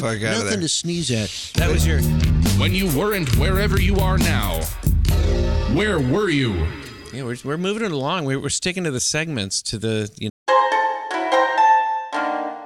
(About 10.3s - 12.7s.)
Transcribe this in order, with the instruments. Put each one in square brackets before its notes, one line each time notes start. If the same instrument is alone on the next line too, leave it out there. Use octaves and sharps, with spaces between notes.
[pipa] G#4 C5 A#5
A4
F#3 E4
C5 G5 A#5
A5
D3 D#3 A#3